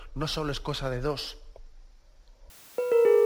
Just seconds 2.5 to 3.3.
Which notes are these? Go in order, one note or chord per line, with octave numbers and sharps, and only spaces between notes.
B4
A#4
G#4